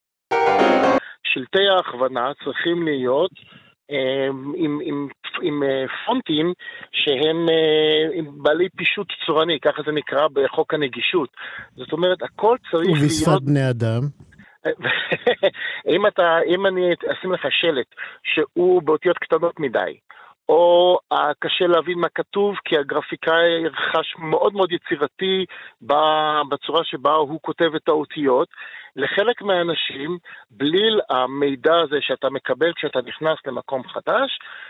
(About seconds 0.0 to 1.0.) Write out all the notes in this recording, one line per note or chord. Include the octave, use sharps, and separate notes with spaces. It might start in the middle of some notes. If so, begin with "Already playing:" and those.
G4 A#4 F#5
G2 B4 F5
G#3 C4 C#4 D#4 F4 F#4
A#1 C#4 C5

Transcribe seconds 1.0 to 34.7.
שלטי ההכוונה צריכים להיות עם, עם, עם, עם אה, פונטים שהם אה, בעלי פישוט צורני, ככה זה נקרא בחוק הנגישות. זאת אומרת, הכל צריך להיות... ובשפת בני אדם. אם אתה, אם אני אשים לך שלט שהוא באותיות קטנות מדי, או קשה להבין מה כתוב, כי הגרפיקאי חש מאוד מאוד יצירתי בצורה שבה הוא כותב את האותיות. לחלק מהאנשים, בלי המידע הזה שאתה מקבל כשאתה נכנס למקום חדש,